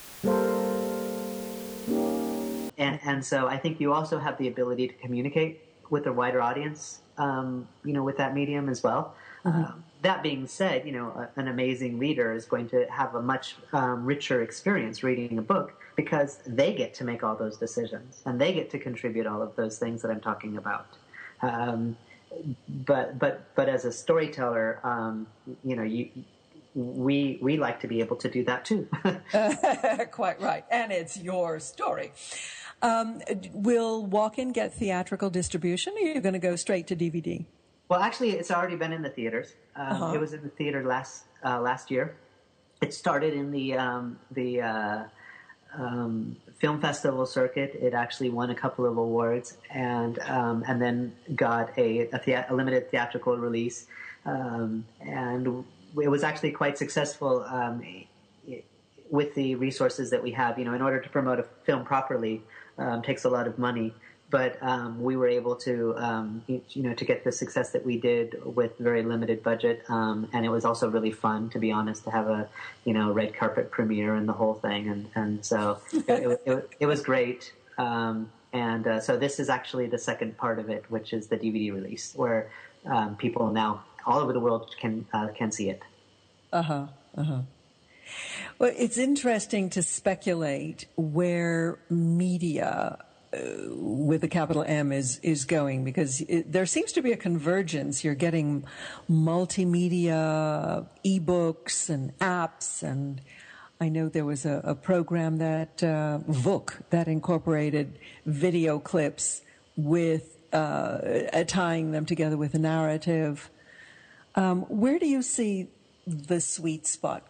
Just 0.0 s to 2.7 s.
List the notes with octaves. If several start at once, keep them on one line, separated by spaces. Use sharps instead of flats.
G3 A#3 A4 A#4 C5 F5
A#3 C#4 D#4 G4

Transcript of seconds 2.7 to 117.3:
and, and so I think you also have the ability to communicate with a wider audience, um, you know, with that medium as well. Mm-hmm. Um, that being said, you know, a, an amazing reader is going to have a much um, richer experience reading a book because they get to make all those decisions and they get to contribute all of those things that I'm talking about. Um, but but but as a storyteller, um, you know, you we we like to be able to do that too. Quite right, and it's your story. Um, will Walk-In get theatrical distribution, or are you going to go straight to DVD? Well, actually, it's already been in the theaters. Um, uh-huh. It was in the theater last uh, last year. It started in the um, the uh, um, film festival circuit. It actually won a couple of awards, and um, and then got a a, thea- a limited theatrical release, um, and it was actually quite successful. Um, with the resources that we have, you know, in order to promote a film properly, um, takes a lot of money but um, we were able to, um, you know, to get the success that we did with very limited budget, um, and it was also really fun, to be honest, to have a, you know, red carpet premiere and the whole thing, and and so it, it, it, was great. And uh, so this is actually the second part of it, which is the DVD release, where people now all over the world can uh, can see it. Uh huh. Uh huh. Well, it's interesting to speculate where media uh, with a capital M is is going because it, there seems to be a convergence. You're getting multimedia ebooks and apps, and I know there was a, a program that uh, that incorporated video clips with uh, tying them together with a narrative. Um, where do you see the sweet spot